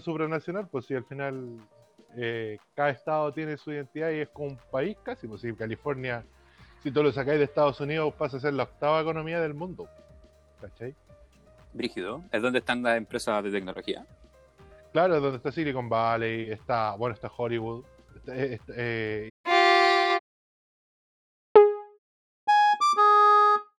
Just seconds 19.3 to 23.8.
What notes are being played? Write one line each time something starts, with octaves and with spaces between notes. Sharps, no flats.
F4 G4
G#4
G#5
D6
G#4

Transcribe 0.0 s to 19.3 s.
supranacional, pues si al final eh, cada estado tiene su identidad y es como un país casi, pues si California, si tú lo sacáis de Estados Unidos, pasa a ser la octava economía del mundo. ¿Cachai? Brígido, es donde están las empresas de tecnología. Claro, es donde está Silicon Valley, está, bueno, está Hollywood, está- eh, está- eh,